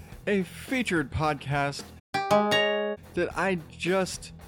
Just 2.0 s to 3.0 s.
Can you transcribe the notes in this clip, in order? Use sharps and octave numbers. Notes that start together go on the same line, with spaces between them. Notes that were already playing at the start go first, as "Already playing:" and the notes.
G4
G#3
C#5 A#5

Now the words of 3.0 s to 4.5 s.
that I just